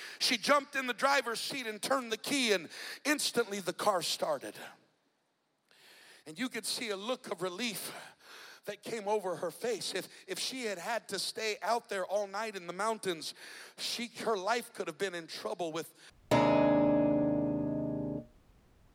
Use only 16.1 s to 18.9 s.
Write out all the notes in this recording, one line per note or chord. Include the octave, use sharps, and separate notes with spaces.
D#2 C3 G#3 D4 G#4